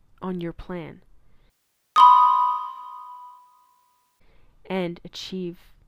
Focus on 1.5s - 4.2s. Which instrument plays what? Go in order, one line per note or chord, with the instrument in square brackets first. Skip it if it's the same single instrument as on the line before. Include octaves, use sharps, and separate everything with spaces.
[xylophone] B5 C6 D#6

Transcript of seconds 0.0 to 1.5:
on your plan